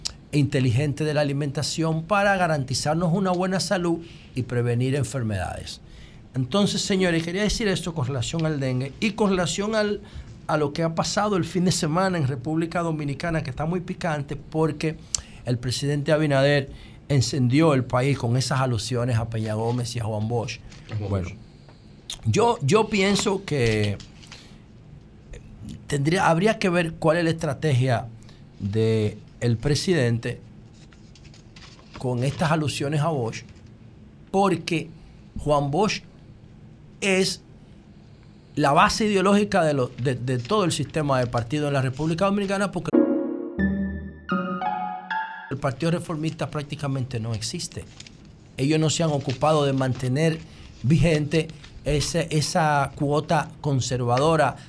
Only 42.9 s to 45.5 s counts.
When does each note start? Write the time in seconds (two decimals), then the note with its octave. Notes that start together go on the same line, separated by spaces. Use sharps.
42.93 B3 C#4 D#4 F4 A#4 C#5
43.58 D#2 G3 A6
44.29 F#3 D#6 F6
44.61 F#5 G#5
45.10 A5 F6 G6 G#6